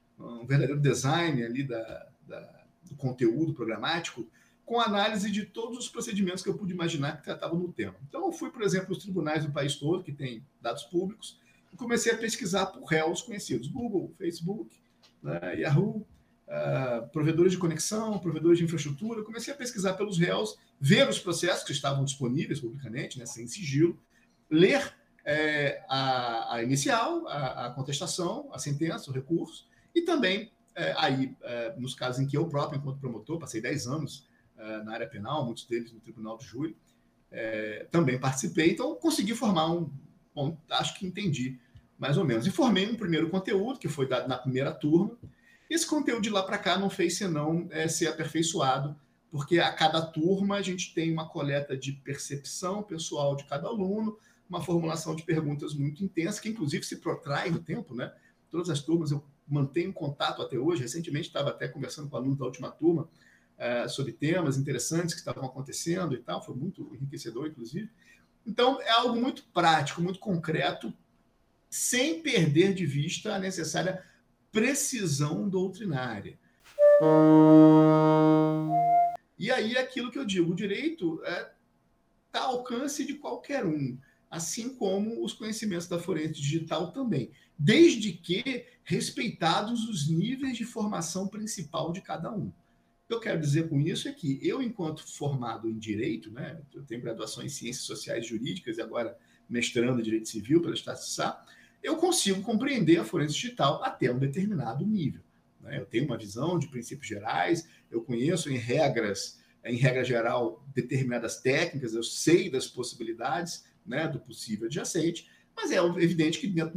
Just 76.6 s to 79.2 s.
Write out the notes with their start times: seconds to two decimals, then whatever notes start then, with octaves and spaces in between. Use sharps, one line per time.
76.79 D5
77.01 D#3 D#4
78.68 F5